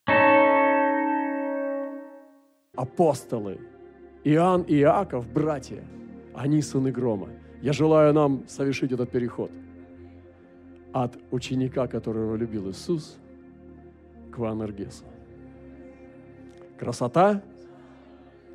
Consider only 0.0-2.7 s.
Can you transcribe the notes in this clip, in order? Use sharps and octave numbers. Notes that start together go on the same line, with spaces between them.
C#4 D#4 A4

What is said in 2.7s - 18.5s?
апостолы– Иоанн и Иаков, братья, они сыны грома. Я желаю нам совершить этот переход от ученика, которого любил Иисус, к Ванергесу. Красота?